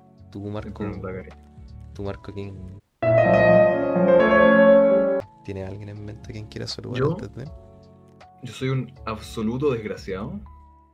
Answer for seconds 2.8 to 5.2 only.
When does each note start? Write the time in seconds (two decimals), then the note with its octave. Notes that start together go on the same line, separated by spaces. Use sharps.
3.02 A#2 E5
3.18 D#5
3.25 F3
3.33 D#5
3.49 F3
3.72 C#4
3.96 F3
4.08 C5
4.19 A3 C#5
4.31 C#5
4.43 C#4
4.66 C#4
4.89 G3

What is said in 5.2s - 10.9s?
¿tiene alguien en mente quien quiera saludar ¿Yo? Yo soy un absoluto desgraciado.